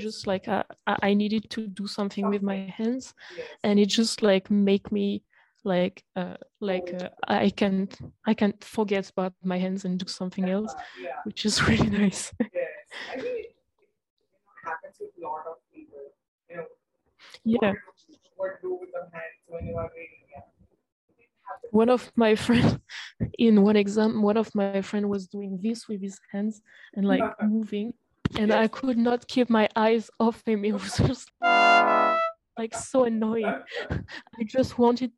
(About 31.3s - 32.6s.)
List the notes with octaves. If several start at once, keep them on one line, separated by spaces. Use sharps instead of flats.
G#3 B3 D4 F4 F5
E5